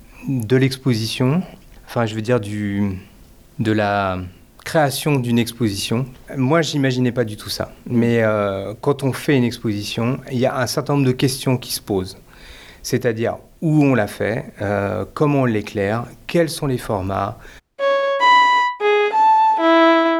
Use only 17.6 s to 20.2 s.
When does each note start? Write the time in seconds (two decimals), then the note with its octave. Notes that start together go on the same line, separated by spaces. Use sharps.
17.80 C#5
18.20 B5
18.81 G#4
19.14 A5
19.61 E4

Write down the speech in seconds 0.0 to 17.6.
de l'exposition. Enfin, je veux dire du, de la création d'une exposition. Moi, j'imaginais pas du tout ça. Mais quand on fait une exposition, il y a un certain nombre de questions qui se posent. C'est-à-dire où on l'a fait, euh, comment on l'éclaire, quels sont les formats,